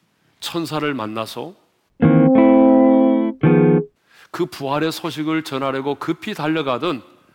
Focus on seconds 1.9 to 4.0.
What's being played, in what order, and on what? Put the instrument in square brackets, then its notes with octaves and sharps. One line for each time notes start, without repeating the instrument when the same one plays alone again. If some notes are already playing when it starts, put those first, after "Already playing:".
[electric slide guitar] D#3 E3 A#3 [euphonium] C4
[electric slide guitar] A3 E4
[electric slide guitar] D#3 F3 B3 [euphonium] G#4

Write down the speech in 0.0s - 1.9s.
천사를 만나서